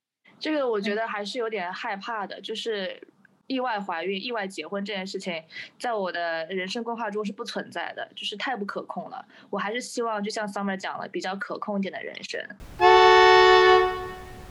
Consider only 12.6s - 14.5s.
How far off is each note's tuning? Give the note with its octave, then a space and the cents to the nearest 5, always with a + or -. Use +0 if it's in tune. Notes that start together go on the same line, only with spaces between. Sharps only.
F#4 +0 A4 +0 A5 +0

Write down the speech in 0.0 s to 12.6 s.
这个我觉得还是有点害怕的，就是意外怀孕、意外结婚这件事情，在我的人生规划中是不存在的，就是太不可控了。我还是希望，就像 Summer 讲了，比较可控一点的人生。